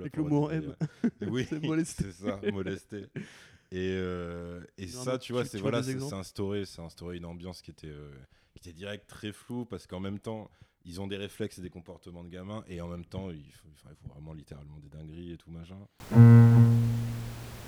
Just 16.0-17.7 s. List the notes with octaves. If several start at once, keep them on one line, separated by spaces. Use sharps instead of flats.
A#2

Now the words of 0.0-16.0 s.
Avec le mot parodie, M. ouais. Oui, C'est molesté. c'est ça, molesté. Et, euh, et Non, ça, tu vois, c'est voilà, c'est instauré, c'est instauré une ambiance qui était, euh, qui était direct très flou parce qu'en même temps, ils ont des réflexes et des comportements de gamins et en même temps, il faut, enfin, il faut vraiment littéralement des dingueries et tout machin.